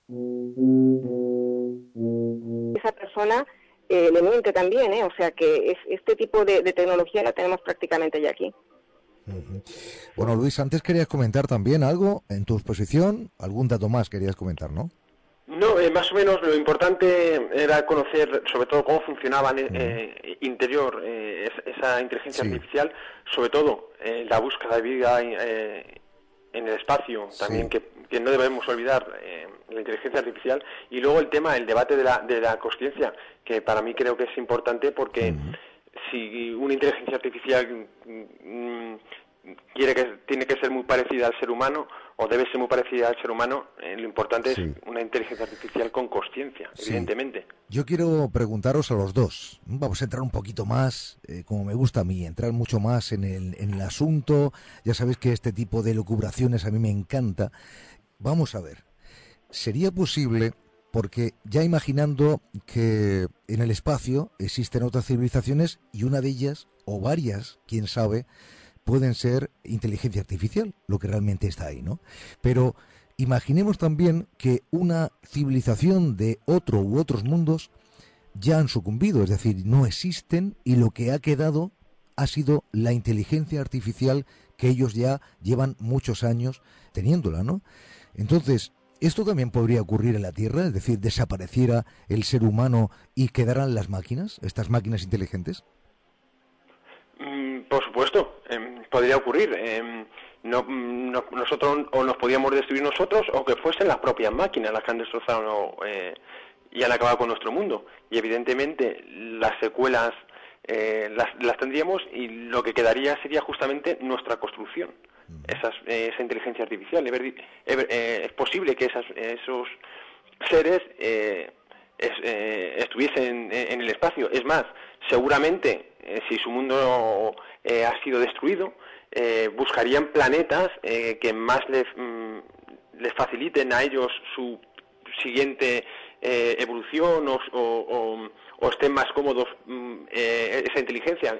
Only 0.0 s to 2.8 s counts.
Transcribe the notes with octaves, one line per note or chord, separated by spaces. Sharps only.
B2
C3
B2
A#2
A#2